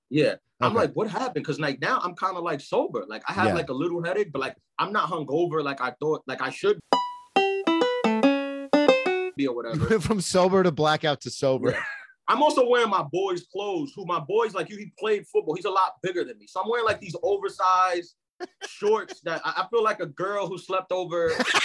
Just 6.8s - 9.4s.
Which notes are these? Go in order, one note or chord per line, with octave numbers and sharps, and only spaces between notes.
B5
G4
E4
B4
A3
C#4
D4
C5
F#4